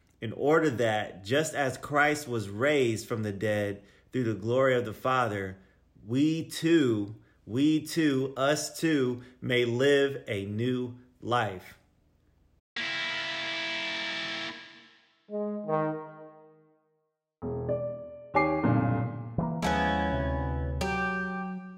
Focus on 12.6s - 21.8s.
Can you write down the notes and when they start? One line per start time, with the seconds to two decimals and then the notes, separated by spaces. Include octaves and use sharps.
12.77 A#3 E4
15.30 G#3
15.67 D#3
17.42 E1
17.69 D5
18.34 D#2 G4 C#5 G#5 D6 C7
18.63 F1 B1 G2 A#2 D3
19.38 E3 G3 A#3
19.62 D#2 F3 G#3 B3 C#4 E4
20.12 D2 C3
20.81 F#3 G4